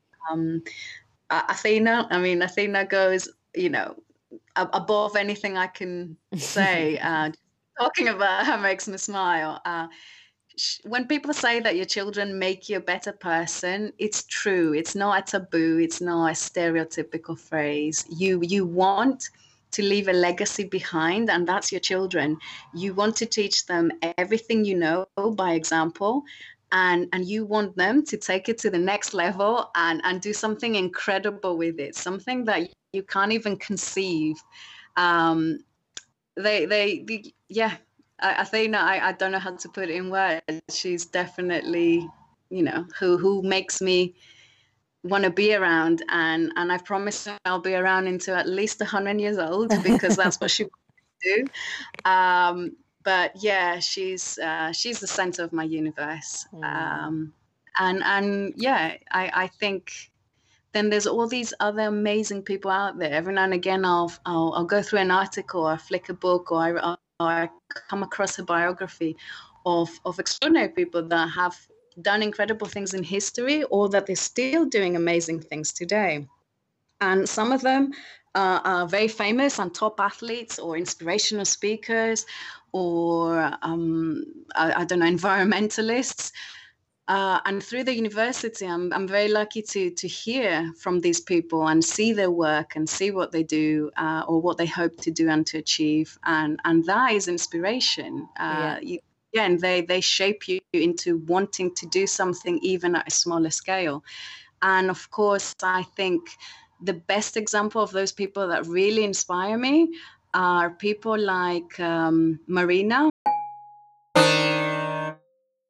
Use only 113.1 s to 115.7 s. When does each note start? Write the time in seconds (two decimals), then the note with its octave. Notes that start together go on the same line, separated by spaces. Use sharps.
113.26 G#5
114.15 D#3 D4 C5 D#6